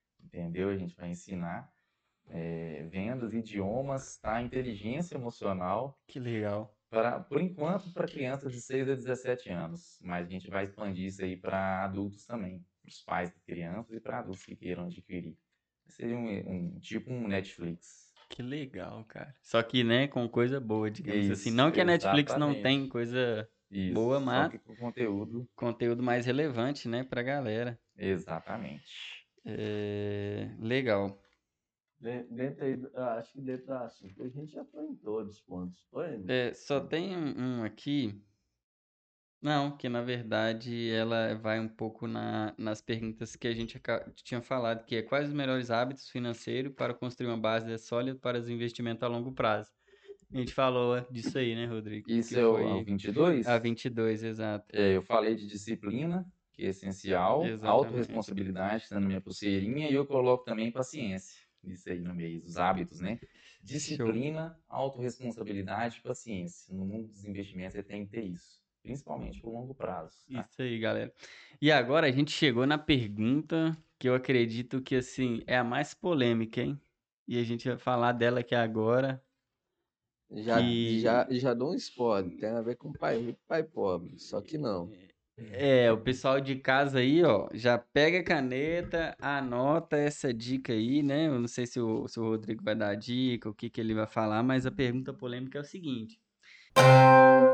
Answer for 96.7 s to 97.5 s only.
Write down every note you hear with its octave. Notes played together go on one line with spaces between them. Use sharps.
C3 F#3 C4 C5